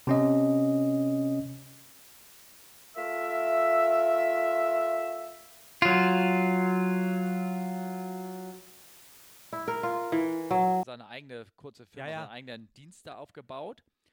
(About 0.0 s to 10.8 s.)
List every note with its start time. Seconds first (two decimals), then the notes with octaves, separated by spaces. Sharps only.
0.07 C3 C#4 D#5
2.97 A3 F4 A#4 E5
5.82 F#3 F4
9.53 E4
9.68 A#4
9.83 F4
10.12 E3
10.51 F#3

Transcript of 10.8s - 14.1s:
seine eigene kurze Firma, Ja, ja. seinen eigenen Dienst da aufgebaut.